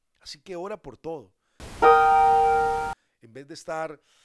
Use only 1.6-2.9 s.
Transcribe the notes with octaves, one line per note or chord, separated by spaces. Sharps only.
A#4 G5 D#6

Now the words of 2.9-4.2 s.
En vez de estar